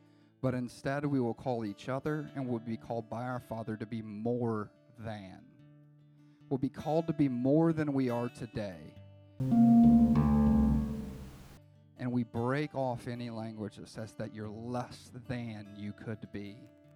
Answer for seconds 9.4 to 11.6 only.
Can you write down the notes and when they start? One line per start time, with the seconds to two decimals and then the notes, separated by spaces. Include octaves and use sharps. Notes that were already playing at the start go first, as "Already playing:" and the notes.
Already playing: C3
9.51 A#3
9.83 D2
10.15 D2
10.46 C2